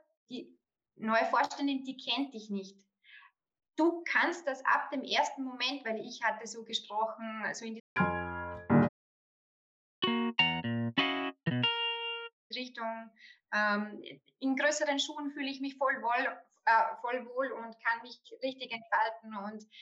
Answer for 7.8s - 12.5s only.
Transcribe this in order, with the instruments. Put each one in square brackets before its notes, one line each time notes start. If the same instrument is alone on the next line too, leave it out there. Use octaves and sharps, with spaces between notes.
[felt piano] F2 G#5 C6 F6 G#6 D7
A#1 G2 A#2 D3 D#3
[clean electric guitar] A#3 F#4
E2 F#5 A#5
A#2
C#4 E4 F#4 D#5 F5 F#5
B2 E3
A#4